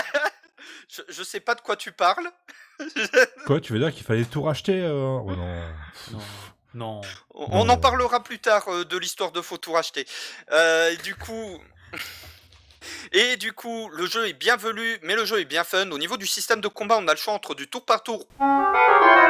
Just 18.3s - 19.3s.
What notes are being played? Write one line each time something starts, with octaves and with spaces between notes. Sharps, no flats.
C#4
G4
A4 B4 F5 F#5
G4 G#4 A#4 C#5
E4 F4 C#5 G5 C6 C#6
E4 F4 C5 D#5 F#5 E6